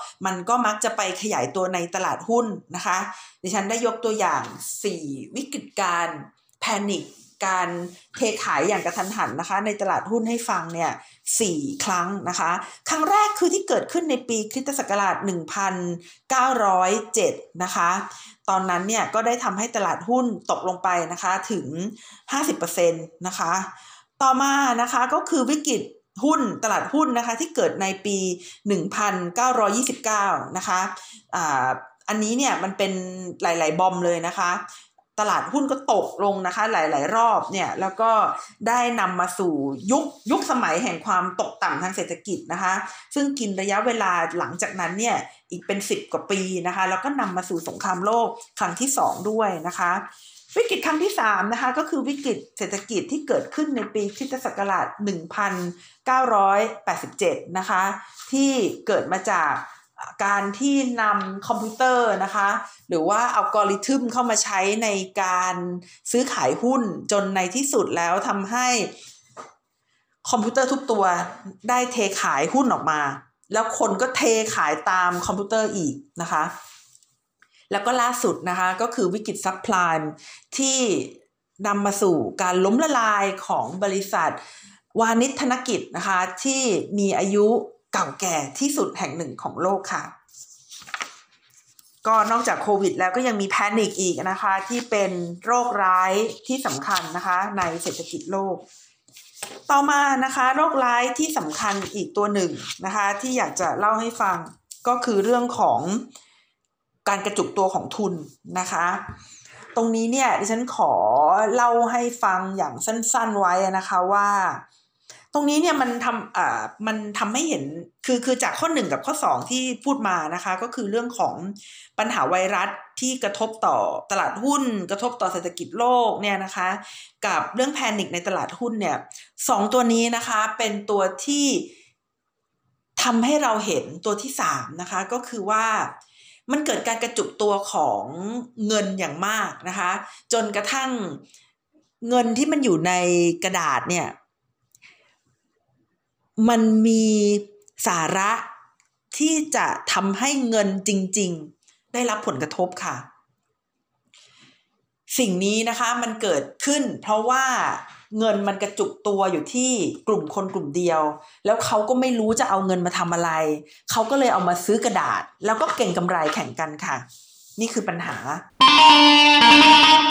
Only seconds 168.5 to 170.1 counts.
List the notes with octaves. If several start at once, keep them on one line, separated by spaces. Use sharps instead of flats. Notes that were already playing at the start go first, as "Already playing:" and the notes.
C4
D4
D#4
D4
A#3
D4
D#4
D4
D#4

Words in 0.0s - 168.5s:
มันก็มักจะไปขยายตัวในตลาดหุ้นนะคะดิฉันได้ยกตัวอย่าง 4 วิกฤตการ แพนิคการเทขายอย่างกระทันหันนะคะ ในตลาดหุ้นให้ฟังเนี่ยสี่ครั้งนะคะครั้งแรกคือที่เกิดขึ้นในปีคริสตศักราช 1907 นะคะ ตอนนั้นเนี่ยก็ได้ทำให้ตลาดหุ้นตกลงไปนะคะถึง 50%นะคะ ต่อมานะคะก็คือวิกฤตหุ้นตลาดหุ้นนะคะที่เกิดในปี 1929 นะคะ อ่าอันนี้เนี่ยมันเป็นหลาย ๆ บอมเลยนะคะตลาดหุ้นก็ตกลงนะคะ หลาย ๆ รอบเนี่ยแล้วก็ได้นำมาสู่ยุคยุคสมัยแห่งความตกต่ำทางเศรษฐกิจนะคะซึ่งกินระยะเวลาหลังจากนั้นเนี่ยอีกเป็นสิบกว่าปีนะคะ แล้วก็นำมาสู่สงครามโลกครั้งที่สองด้วยนะคะวิกฤตครั้งที่สามนะคะก็คือวิกฤตเศรษฐกิจที่เกิดขึ้นในปีคริสตศักราช 1987 นะคะ ที่เกิดมาจากการที่นำคอมพิวเตอร์นะคะหรือว่าอัลกอริทึมเข้ามาใช้ในการซื้อขายหุ้นจนในที่สุดแล้วทำให้คอมพิวเตอร์ทุกตัวได้เทขายหุ้นออกมาแล้วคนก็เทขายตามคอมพิวเตอร์อีกนะคะ แล้วก็ล่าสุดนะคะก็คือวิกฤต Subprime ที่นำมาสู่การล้มละลายของบริษัทวานิชธนกิจนะคะที่มีอายุเก่าแก่ที่สุดแห่งหนึ่งของโลกค่ะก็นอกจากโควิด แล้วก็ยังมีแพนิคอีกนะคะ ที่เป็นโรคร้ายที่สำคัญนะคะ ในเศรษฐกิจโลกต่อมานะคะโรคร้ายที่สำคัญอีกตัวหนึ่งนะคะ ที่อยากจะเล่าให้ฟังก็คือเรื่องของการกระจุกตัวของทุนนะคะตรงนี้เนี่ยดิฉันขอเล่าให้ฟังอย่างสั้นๆไว้นะคะว่าตรงนี้เนี่ยมันทำอ่ามันทำให้เห็นคือคือจากข้อหนึ่งกับข้อสองที่พูดมานะคะ ก็คือเรื่องของปัญหาไวรัสที่กระทบต่อตลาดหุ้น กระทบต่อเศรษฐกิจโลกเนี่ยนะคะกับเรื่องแพนิคในตลาดหุ้นเนี่ยสองตัวนี้นะคะเป็นตัวที่ทำให้เราเห็นตัวที่สามนะคะ ก็คือว่ามันเกิดการกระจุกตัวของเงินอย่างมากนะคะจนกระทั่งเงินที่มันอยู่ในกระดาษเนี่ยมันมีสาระที่จะทำให้เงินจริง ๆ ได้รับผลกระทบค่ะสิ่งนี้นะคะมันเกิดขึ้น เพราะว่าเงินมันกระจุกตัวอยู่ที่กลุ่มคนกลุ่มเดียวแล้วเขาก็ไม่รู้จะเอาเงินมาทำอะไรเขาก็เลยเอามาซื้อกระดาษ แล้วก็เก่งกำไรแข่งกันค่ะนี่คือปัญหา